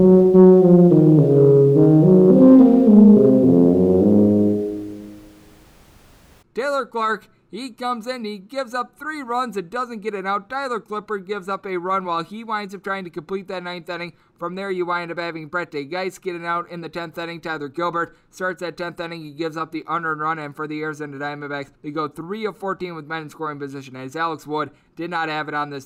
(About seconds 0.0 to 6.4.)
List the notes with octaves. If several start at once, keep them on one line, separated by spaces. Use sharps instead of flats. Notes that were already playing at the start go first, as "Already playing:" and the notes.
Already playing: F#3
F#3
F3
D#3
C#3
D#3
F#3
C4
A#3
G#3
C3
F2
F#2
G#2